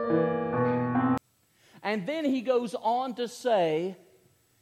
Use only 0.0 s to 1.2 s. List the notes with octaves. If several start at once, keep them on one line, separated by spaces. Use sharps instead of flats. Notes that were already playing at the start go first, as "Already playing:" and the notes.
Already playing: A#3 D5
E3
B2
C4